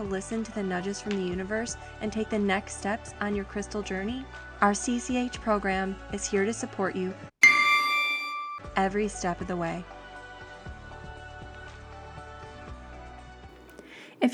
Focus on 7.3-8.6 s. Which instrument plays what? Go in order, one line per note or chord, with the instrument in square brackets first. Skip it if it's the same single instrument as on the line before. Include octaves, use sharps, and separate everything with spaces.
[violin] D6 [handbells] C7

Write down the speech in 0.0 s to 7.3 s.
listen to the nudges from the universe and take the next steps on your crystal journey? Our CCH program is here to support you